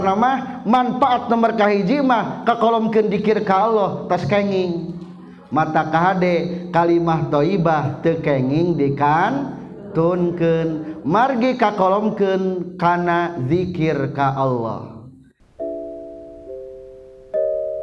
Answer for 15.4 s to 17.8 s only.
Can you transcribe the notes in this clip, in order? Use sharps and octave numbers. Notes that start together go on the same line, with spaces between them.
D4 F4 G#4 B4 D5 E5
G4 C5
G4 A#4 C#5 D#5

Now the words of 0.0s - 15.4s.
nama manfaat nomor kahiji mah kakolomkeun dikir ka Allah tas kenging mata kahade kalimah toibah teu kenging dikan tunkeun margi kakolomkeun kana zikir ka Allah